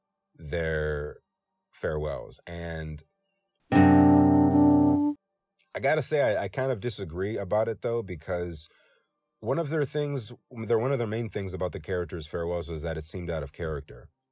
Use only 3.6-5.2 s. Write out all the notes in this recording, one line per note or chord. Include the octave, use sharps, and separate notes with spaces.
F#2 C3 D4
D4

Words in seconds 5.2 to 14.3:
I gotta say, I, I kind of disagree about it though, because one of their things, they're one of their main things about the characters' farewells was that it seemed out of character.